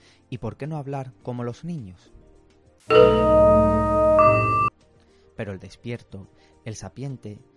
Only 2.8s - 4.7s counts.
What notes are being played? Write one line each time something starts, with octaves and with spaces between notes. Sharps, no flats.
B1 G#2 A3 D#4 A4 B4 D#5
F#2 A2 C3 D6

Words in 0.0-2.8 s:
¿Y por qué no hablar como los niños?